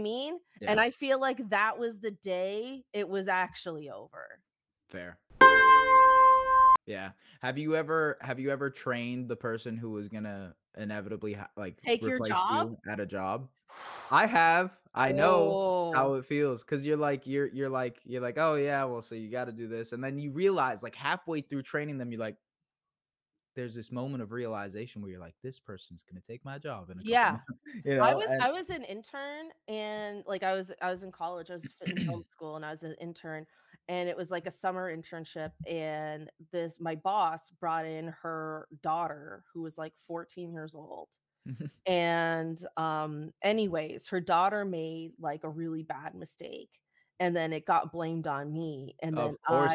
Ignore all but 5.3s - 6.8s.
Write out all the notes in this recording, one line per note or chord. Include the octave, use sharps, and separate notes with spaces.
C5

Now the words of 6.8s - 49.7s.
Yeah. Have you ever have you ever trained the person who was gonna inevitably ha- like Take your job? you at a job? I have. I know how Oh, it feels because you're like you're you're like you're like oh yeah well so you got to do this and then you realize like halfway through training them you're like there's this moment of realization where you're like this person's gonna take my job in a couple Yeah. you know I was and- I was an intern and like I was I was in college, I was in film school and I was an intern and it was like a summer internship and this my boss brought in her daughter who was like 14 years old. And um anyways, her daughter made like a really bad mistake and then it got blamed on me and then I